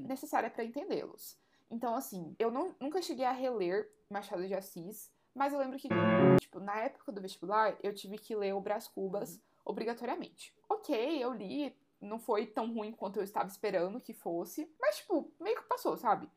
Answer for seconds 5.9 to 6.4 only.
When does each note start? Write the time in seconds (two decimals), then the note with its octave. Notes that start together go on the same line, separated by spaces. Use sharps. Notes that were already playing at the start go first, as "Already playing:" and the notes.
Already playing: A2 F3 C#5
6.19 C#3 F#3